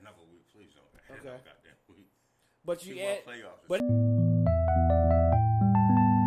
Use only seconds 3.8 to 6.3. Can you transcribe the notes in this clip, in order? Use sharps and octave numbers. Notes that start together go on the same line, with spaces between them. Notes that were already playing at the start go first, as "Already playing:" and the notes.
Already playing: B3 D5
A2
E3
E2 E5
F#5
E2
D5
E2
E5
A2 G5
G3
A5
B3
A5